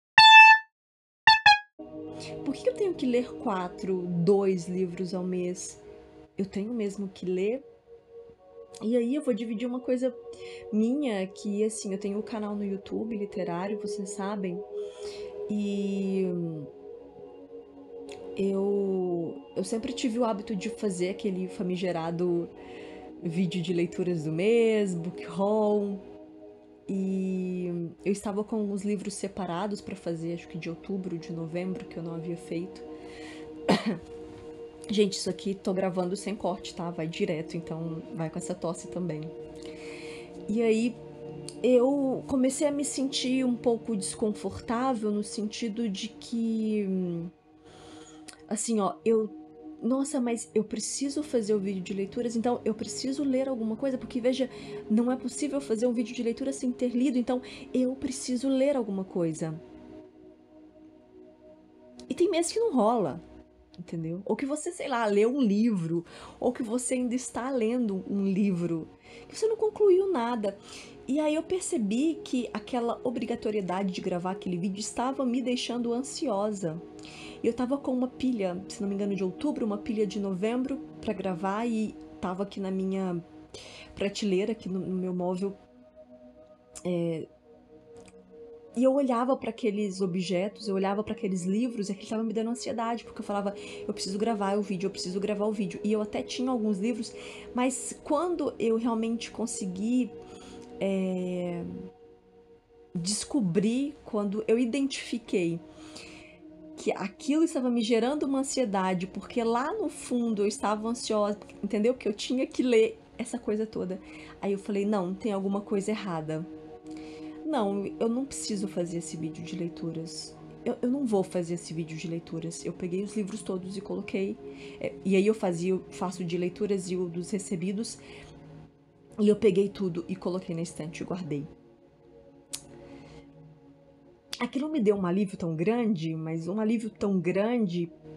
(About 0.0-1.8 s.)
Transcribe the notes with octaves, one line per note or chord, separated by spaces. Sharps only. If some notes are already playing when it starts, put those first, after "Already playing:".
A5
A5
G#5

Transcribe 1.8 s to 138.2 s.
Por que, que eu tenho que ler quatro, dois livros ao mês? Eu tenho mesmo que ler e aí eu vou dividir uma coisa minha que assim, eu tenho um canal no YouTube literário, vocês sabem. E eu, eu sempre tive o hábito de fazer aquele famigerado vídeo de leituras do mês, book haul. E eu estava com os livros separados para fazer, acho que de outubro, de novembro, que eu não havia feito. Gente, isso aqui tô gravando sem corte, tá? Vai direto, então vai com essa tosse também. E aí eu comecei a me sentir um pouco desconfortável no sentido de que assim, ó, eu nossa, mas eu preciso fazer o vídeo de leituras, então eu preciso ler alguma coisa, porque veja, não é possível fazer um vídeo de leitura sem ter lido, então eu preciso ler alguma coisa. E tem meses que não rola. entendeu? Ou que você, sei lá, leu um livro, ou que você ainda está lendo um livro, que você não concluiu nada. E aí eu percebi que aquela obrigatoriedade de gravar aquele vídeo estava me deixando ansiosa. E eu tava com uma pilha, se não me engano, de outubro, uma pilha de novembro para gravar e tava aqui na minha prateleira, aqui no, no meu móvel. É, e eu olhava para aqueles objetos, eu olhava para aqueles livros e aquilo estava me dando ansiedade, porque eu falava, eu preciso gravar o vídeo, eu preciso gravar o vídeo. E eu até tinha alguns livros, mas quando eu realmente consegui é, descobrir, quando eu identifiquei que aquilo estava me gerando uma ansiedade, porque lá no fundo eu estava ansiosa, entendeu? Porque eu tinha que ler essa coisa toda. Aí eu falei, não, tem alguma coisa errada não, eu não preciso fazer esse vídeo de leituras. Eu, eu, não vou fazer esse vídeo de leituras. Eu peguei os livros todos e coloquei. É, e aí eu fazia, faço de leituras e o dos recebidos. E eu peguei tudo e coloquei na estante e guardei. Aquilo me deu um alívio tão grande, mas um alívio tão grande